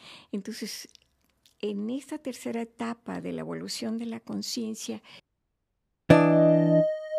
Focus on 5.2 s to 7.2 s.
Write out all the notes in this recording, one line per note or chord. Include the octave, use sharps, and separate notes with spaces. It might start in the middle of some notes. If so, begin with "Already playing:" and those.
E3 D4 D#5